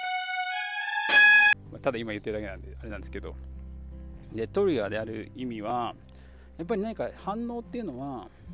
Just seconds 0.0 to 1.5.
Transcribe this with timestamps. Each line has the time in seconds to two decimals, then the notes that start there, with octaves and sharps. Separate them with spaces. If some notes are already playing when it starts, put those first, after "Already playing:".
Already playing: F#5
0.48 G#5
0.78 A5
1.09 G#5